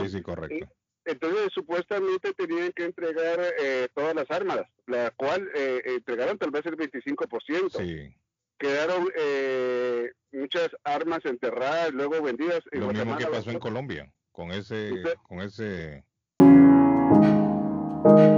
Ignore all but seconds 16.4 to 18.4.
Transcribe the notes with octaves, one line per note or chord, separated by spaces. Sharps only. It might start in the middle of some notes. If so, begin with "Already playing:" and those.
Already playing: E2 C#3 F#3 C#4
D#2 D#3 G#3
D#3 G#3 D#4 A#4